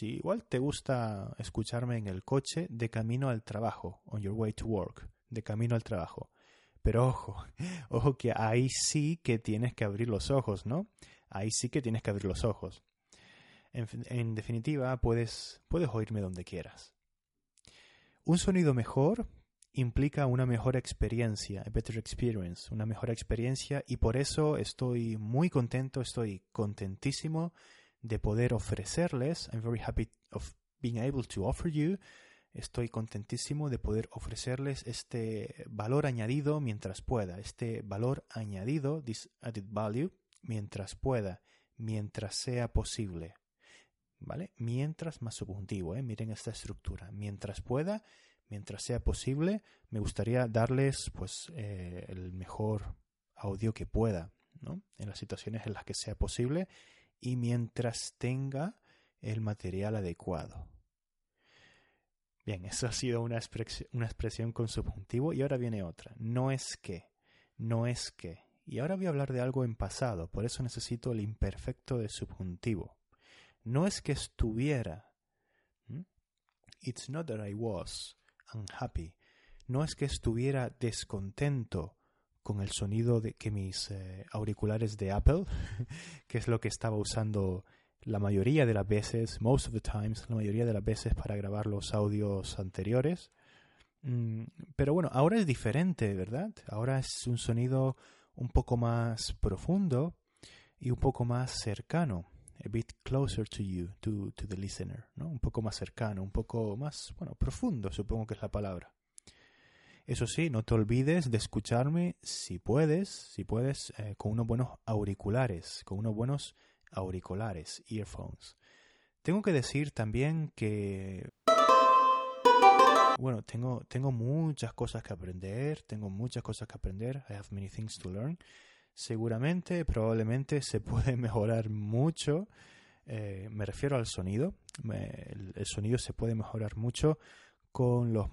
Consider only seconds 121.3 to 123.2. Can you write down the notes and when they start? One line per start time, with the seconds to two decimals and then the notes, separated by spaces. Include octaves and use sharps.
121.48 E5
121.58 D5
121.69 C5
122.45 B4
122.62 G4
122.79 C5
122.87 D5
122.95 E5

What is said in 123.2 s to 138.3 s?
bueno, tengo, tengo muchas cosas que aprender, tengo muchas cosas que aprender, I have many things to learn. Seguramente, probablemente se puede mejorar mucho. Eh, me refiero al sonido. el, sonido se puede mejorar mucho con los